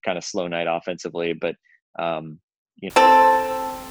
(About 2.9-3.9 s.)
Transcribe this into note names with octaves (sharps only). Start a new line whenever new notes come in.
C4 A4